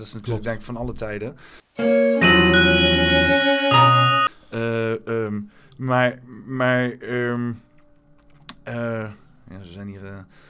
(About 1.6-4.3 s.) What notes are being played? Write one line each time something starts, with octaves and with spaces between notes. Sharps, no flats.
A#3 C#5
E2 F3 F#3 C#4 A#6 D#7 F#7
F#6
B2 A#5 D#6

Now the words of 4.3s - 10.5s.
Uh, um, maar maar um, ja, ze zijn hier uh,